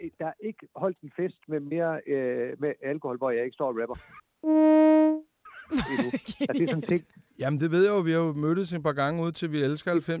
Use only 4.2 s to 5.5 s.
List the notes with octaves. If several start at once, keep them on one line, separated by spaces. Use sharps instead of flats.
D#4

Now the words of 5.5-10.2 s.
Altså, det er sådan ting. Jamen, det ved jeg jo. Vi har jo mødtes et par gange ud til Vi Elsker 90.